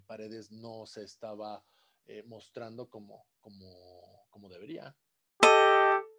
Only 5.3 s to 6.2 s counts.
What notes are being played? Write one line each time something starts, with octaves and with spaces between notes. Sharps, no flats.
G4 A4 D#5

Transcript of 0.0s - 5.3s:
Paredes no se estaba eh, mostrando como, como, como debería.